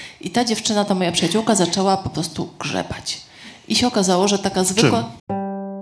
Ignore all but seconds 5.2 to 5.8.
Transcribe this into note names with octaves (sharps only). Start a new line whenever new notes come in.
G3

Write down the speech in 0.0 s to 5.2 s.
i ta dziewczyna, ta moja przyjaciółka zaczęła po prostu grzebać. I się okazało, że taka zwykła...